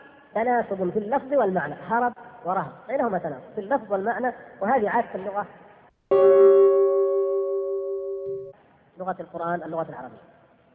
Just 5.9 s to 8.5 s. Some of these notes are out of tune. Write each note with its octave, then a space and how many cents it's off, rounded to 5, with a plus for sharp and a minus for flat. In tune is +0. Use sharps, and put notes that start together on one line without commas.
G4 +0 C#5 +0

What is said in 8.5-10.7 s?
لغة القرآن اللغة العربية.